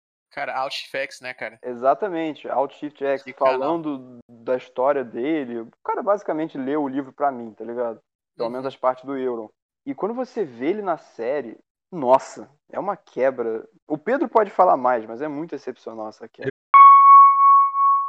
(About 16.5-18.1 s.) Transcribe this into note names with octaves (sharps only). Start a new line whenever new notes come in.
C#6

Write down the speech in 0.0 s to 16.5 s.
Cara, Outfacts, né, cara? Exatamente, Alt Shift X, falando da história dele. O cara basicamente leu o livro pra mim, tá ligado? Pelo Uhum. menos as partes do Euron. E quando você vê ele na série, nossa, é uma quebra. O Pedro pode falar mais, mas é muito excepcional essa quebra.